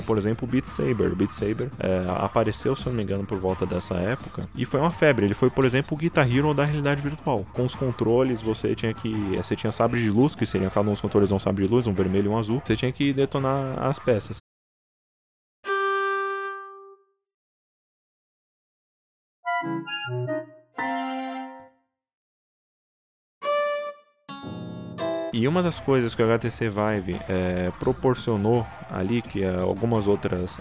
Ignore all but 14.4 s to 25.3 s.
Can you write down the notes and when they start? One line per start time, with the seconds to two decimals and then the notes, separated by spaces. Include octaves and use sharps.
15.65 G4
19.46 F5 B5
19.63 C#3 E3 G3 C#4 E4
19.87 G#5 F6
20.07 B2
20.27 D4 D#4 F4 D#5
20.78 C4 F5 G5 A#5 A6 B6
23.43 D5
24.29 C#4
24.43 F1 G#2 B2
24.98 E4 G4 B4 C5 D5 G#5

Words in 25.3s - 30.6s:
E uma das coisas que o HTC Vive é, proporcionou ali, que é, algumas outras